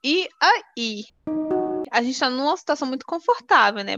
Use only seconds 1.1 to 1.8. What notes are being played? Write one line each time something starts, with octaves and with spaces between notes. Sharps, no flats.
D#4
F#4